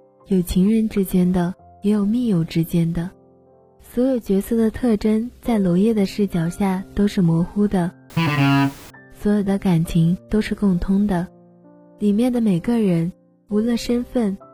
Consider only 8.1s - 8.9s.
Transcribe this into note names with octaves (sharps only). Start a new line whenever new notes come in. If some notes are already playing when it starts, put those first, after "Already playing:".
E3
D3
C#3